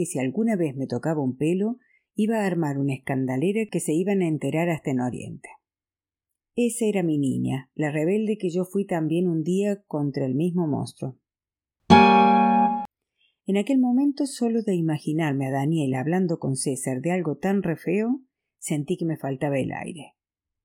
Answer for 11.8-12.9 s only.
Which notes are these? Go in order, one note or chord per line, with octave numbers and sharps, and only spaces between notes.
G3 A#3 C#5 G#5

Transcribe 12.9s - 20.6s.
En aquel momento, solo de imaginarme a Daniel hablando con César de algo tan re feo, sentí que me faltaba el aire